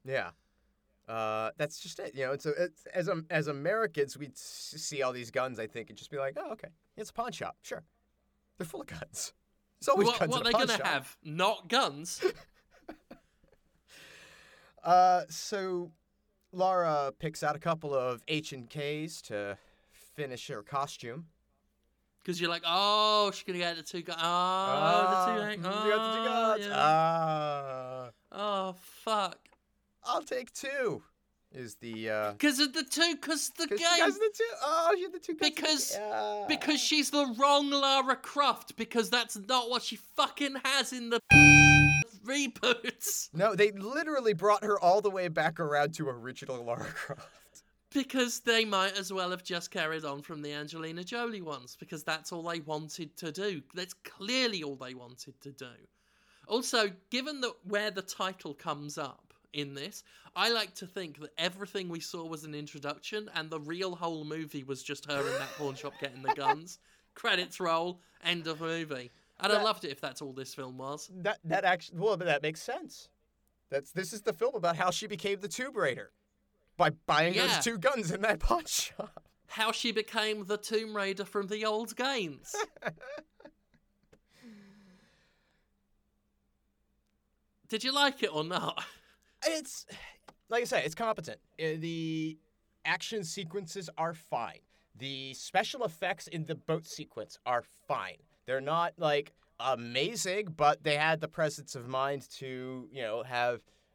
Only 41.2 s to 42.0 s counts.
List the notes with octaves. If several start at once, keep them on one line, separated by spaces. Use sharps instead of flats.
D1 D3 D4 G5 D#7